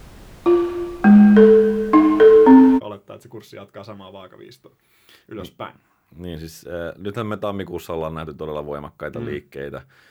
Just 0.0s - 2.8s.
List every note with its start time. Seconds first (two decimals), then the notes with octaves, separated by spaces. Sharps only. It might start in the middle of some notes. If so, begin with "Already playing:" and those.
0.46 F4
1.04 G#3
1.37 A4
1.93 D#4
2.20 A4
2.46 C4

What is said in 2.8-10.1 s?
olettaa, että se kurssi jatkaa samaa vaakaviistoa ylöspäin. Niin siis äh, nythän me tammikuussa ollaan nähty todella voimakkaita mm. liikkeitä.